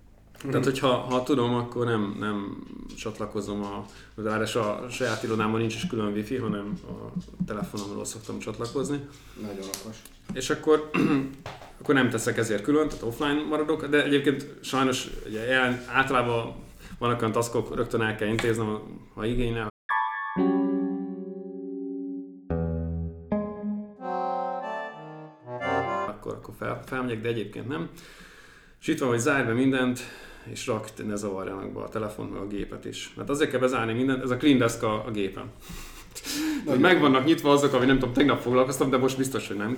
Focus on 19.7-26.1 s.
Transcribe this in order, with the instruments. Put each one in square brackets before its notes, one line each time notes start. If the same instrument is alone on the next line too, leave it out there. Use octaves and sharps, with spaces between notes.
[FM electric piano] A5 B5 C#6 D6 G#6 A6
F#3 G3 C#4 F#4 G4
[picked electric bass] E2
G#3
[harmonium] F#3 C4
A3 D5 A5
D#3
B2
F#2 C3 F#3 C4 D5 F5
G3 F4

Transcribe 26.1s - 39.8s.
akkor, akkor fel, felmegyek, de egyébként nem. És itt van, hogy zárj be mindent, és rak, ne zavarjanak be a telefon, meg a gépet is. Mert azért kell bezárni mindent, ez a clean desk a, a gépen. hogy meg vannak nyitva azok, ami nem tudom, tegnap foglalkoztam, de most biztos, hogy nem